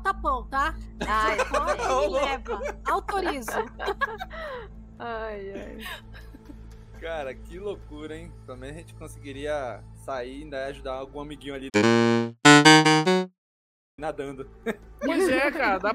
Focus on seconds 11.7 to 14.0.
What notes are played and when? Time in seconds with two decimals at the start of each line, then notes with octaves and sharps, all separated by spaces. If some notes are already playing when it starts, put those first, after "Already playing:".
11.75 G#2
11.83 A#2
12.45 D3
12.65 D#3
12.86 D#3
13.06 F#3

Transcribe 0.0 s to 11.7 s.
tapão, tá? Ai, pode me leva. Autorizo. Ai, ai. Cara, que loucura, hein? Também a gente conseguiria sair e ainda ajudar algum amiguinho ali